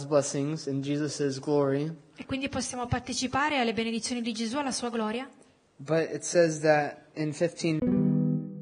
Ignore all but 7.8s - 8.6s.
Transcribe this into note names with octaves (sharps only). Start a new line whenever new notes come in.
D#3 F#3 G3 B3